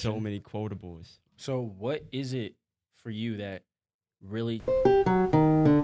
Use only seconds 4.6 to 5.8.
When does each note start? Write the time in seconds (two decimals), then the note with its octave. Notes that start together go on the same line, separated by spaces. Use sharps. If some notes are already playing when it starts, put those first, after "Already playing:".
4.68 C5
4.85 G4
5.06 F#3
5.33 D#3
5.65 D3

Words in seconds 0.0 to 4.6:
so many quotables. So what is it for you that really